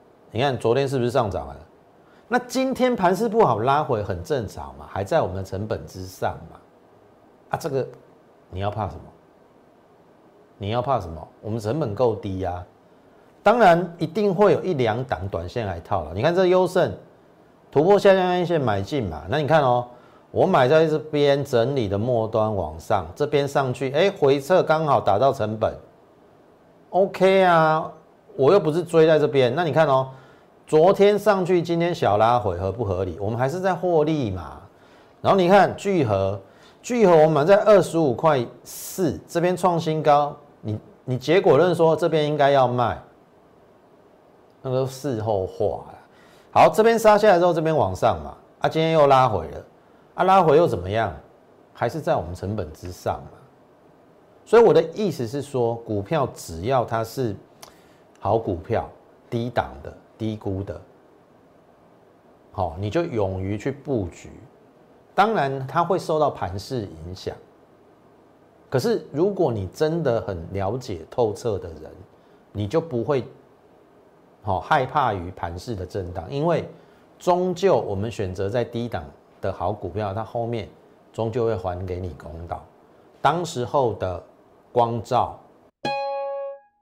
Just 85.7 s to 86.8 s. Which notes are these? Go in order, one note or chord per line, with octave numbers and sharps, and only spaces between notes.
C#5 G#5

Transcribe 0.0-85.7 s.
你看昨天是不是上涨了？那今天盘势不好，拉回很正常嘛，还在我们的成本之上嘛。啊，这个你要怕什么？你要怕什么？我们成本够低呀。当然一定会有一两档短线来套了。你看这优胜突破下降线买进嘛。那你看哦，我买在这边整理的末端往上，这边上去，哎，回撤刚好达到成本，OK 啊。我又不是追在这边，那你看哦。昨天上去，今天小拉回合不合理？我们还是在获利嘛。然后你看聚合，聚合我们买在二十五块四，这边创新高，你你结果论说这边应该要卖，那个事后话了。好，这边杀下来之后，这边往上嘛，啊，今天又拉回了，啊，拉回又怎么样？还是在我们成本之上嘛。所以我的意思是说，股票只要它是好股票、低档的、低估的，好，你就勇于去布局。当然，它会受到盘势影响。可是，如果你真的很了解透彻的人，你就不会好害怕于盘势的震荡，因为终究我们选择在低档的好股票，它后面终究会还给你公道。当时候的光照、